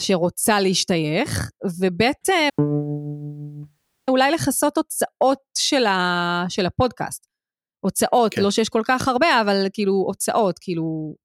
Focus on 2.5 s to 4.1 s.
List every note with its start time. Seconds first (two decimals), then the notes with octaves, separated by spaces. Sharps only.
2.58 D3